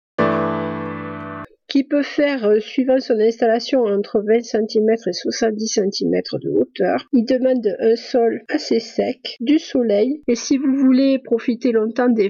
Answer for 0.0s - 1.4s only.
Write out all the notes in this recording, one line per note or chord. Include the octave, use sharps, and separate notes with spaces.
G2 E3 A3 D5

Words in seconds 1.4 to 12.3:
qui peut faire, euh, suivant son installation, entre 20 cm et 70 cm de hauteur. Il demande un sol assez sec, du soleil, et si vous voulez profiter longtemps des